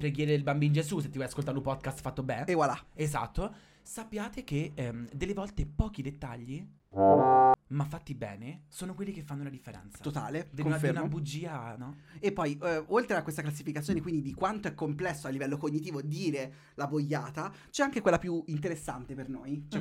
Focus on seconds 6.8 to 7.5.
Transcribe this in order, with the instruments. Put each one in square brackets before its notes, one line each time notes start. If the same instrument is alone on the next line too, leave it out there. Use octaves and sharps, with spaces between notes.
[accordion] G2
D3
C3